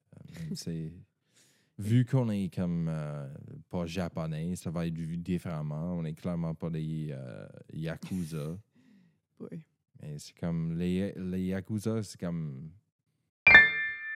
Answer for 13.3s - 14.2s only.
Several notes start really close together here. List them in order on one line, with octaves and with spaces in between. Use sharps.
D7 C7 A6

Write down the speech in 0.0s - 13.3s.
Euh, c'est. Vu qu'on est comme euh, pas japonais, ça va être vu différemment. On est clairement pas des euh, yakuza. Oui. Mais c'est comme. Les, les yakuza, c'est comme.